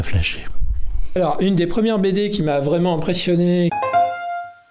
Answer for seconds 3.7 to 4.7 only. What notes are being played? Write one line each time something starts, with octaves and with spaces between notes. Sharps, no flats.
G#5
C5
F5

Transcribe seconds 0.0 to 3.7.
as flashé? Alors, une des premières BD qui m'a vraiment impressionné,